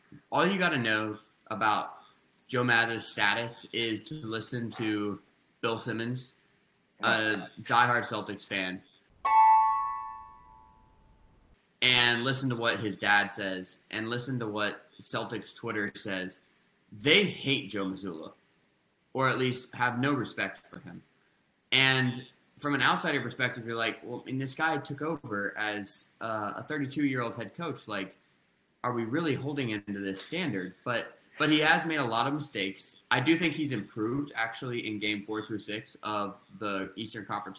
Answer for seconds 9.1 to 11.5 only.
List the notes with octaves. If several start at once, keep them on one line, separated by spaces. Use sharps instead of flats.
A5 B5 C#6